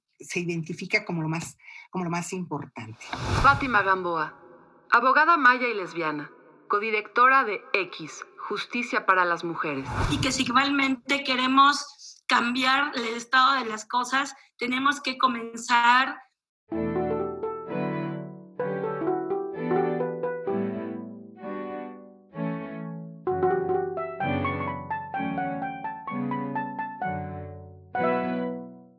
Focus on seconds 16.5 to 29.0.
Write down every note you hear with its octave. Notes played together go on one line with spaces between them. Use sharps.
E2 B2 A3 D4 E4 A4
F#4
A4
G4
A4
D3 F#3 B3 E4 B4
D3 F#3 C#4 G4 B4
A4
E4
F#4
G4
E3 B3 D4 A4 D5
F#4
G4
B4
B4
A2 G3 B3 E4 G4
G3 B3 D4 F#4
E3 A3 C#4
F#2 C#3 E3 F#4
F#4
G4
F#4
G4
E5
F#2 C#3 E3 B3 D4 G5
C#6
C#6
B5
A5
E2 D3 F#3 A3 C#4 G5
F#5
G5
A5
C#3 G3 B3 C#6
B5
A5
A5
F#2 D3 F#3 F#5
B2 F#3 B3 E4 B4 F#5
E5
F#5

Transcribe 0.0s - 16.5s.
se identifica como lo, más, como lo más importante. Fátima Gamboa, abogada maya y lesbiana codirectora de X, Justicia para las Mujeres. Y que si igualmente queremos cambiar el estado de las cosas, tenemos que comenzar,